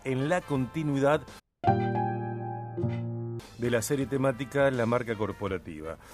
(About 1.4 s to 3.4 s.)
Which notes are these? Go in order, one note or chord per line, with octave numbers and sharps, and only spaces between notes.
F5
A#2 G3 G5
G#5
F3
A#2